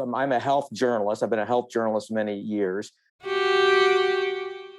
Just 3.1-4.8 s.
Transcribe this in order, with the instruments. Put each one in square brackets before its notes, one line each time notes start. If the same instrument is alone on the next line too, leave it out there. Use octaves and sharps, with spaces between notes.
[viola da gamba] F#4 G4